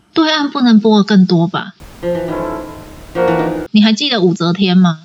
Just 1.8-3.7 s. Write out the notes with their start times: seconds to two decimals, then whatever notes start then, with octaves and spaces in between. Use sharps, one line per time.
2.03 F3
2.15 E3
2.27 D#3 G#3 C#4 E4 A4 C5
3.15 F3 A#3 D4 F#4 A#4
3.28 E3
3.39 D#3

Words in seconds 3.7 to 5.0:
你还记得武则天吗？